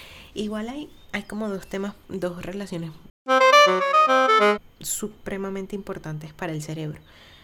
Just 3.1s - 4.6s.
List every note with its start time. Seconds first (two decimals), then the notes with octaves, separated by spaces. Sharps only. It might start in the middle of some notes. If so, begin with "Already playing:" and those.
3.29 C4
3.41 C5
3.53 D5
3.67 F#3
3.81 C#5
3.93 D#5
4.09 C4
4.28 A4
4.40 G#3